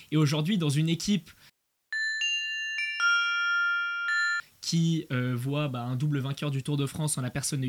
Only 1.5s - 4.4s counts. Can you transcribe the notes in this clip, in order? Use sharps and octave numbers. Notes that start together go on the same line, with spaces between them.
A6
F7
D7
F6
A6